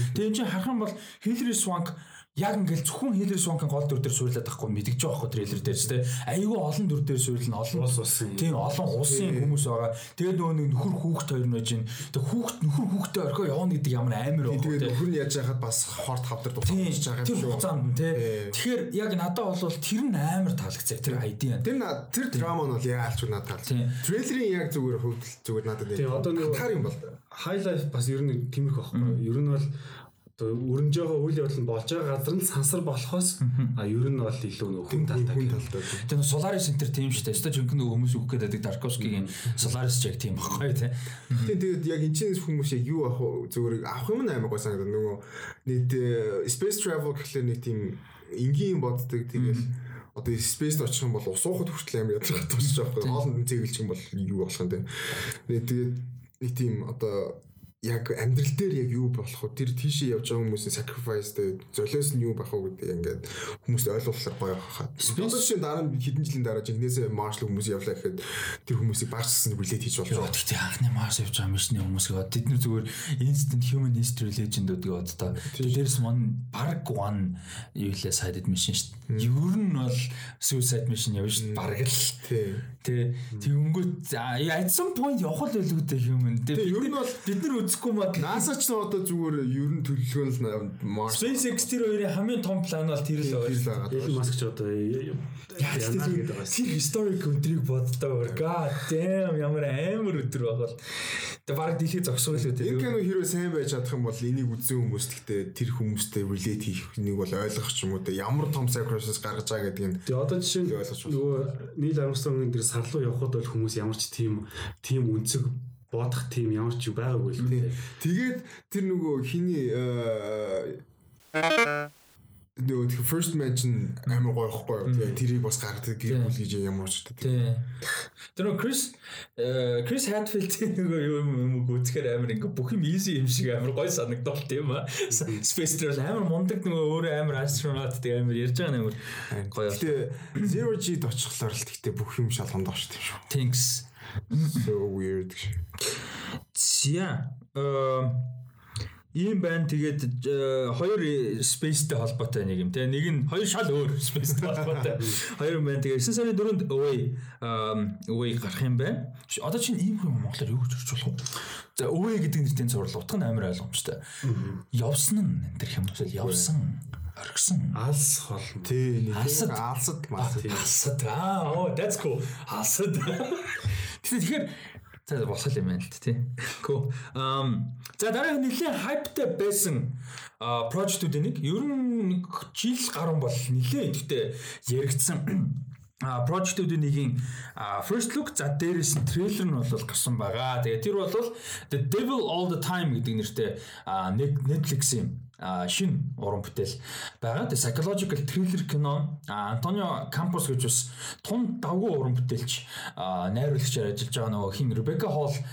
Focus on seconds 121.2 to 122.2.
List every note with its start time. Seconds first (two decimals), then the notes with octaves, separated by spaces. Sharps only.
121.35 D#3
121.42 E3
121.50 D#4
121.58 A#3
121.65 D3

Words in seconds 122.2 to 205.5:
нөгөө first mention амар гоёхгүй. Тэгээ тэрийг бас гаргадаг гэр бүл гэж ямар ч тийм. Тэр нөгөө Chris Chris Hadfield нөгөө юм юм гүцхээр амар ингээ бүх юм easy юм шиг амар гоё санагдал тийм аа. Space Travel амар мундаг нөгөө өөрөө амар astronaut тийм амар ярьж байгаа нэмэр гоё. Гэтэ Zero G-д очихлоор л тэгтээ бүх юм шалгамд авч тийм шүү. Thanks. So weird. За ийм байна. Тэгээд э, хоёр spaceтэй холбоотой нэг юм те. Нэг нь хоёр шал өөр spaceтэй холбоотой. Хоёр юм байна. Тэгээд 9 сарын 4-нд away away гарах юм байна. Одоо чинь ийм юм монголоор юу гэж орчуулах вэ? За away гэдэг нэртэй зурлал утга нь амар ойлгомжтой. Явсан нь энэ төр юм уу явсан оргисон. Алс хол Тий, нэг Алсад. алсад масад. алсад. Аа оо that's cool. Алсад. Тэгэхээр за босол юм байна л тий. Cool. Um за дараагийн нэлийн хайптай байсан прожектуудын нэг ер нь жил гарсан бол нэлээ идэвхтэй яригдсан а прожектуудын нэгийн first look за дээрээс нь трейлер нь бол гарсан байгаа. Тэгээ тэр бол The Devil All the Time гэдэг нэртэй нэг Netflix-ийн а шин уран бүтээл байгаа. Тэгээ psychological thriller кино Антонио Кампус гэж бас тун давгүй уран бүтээлч найруулагчаар ажиллаж байгаа нөгөө хин Ребека Холл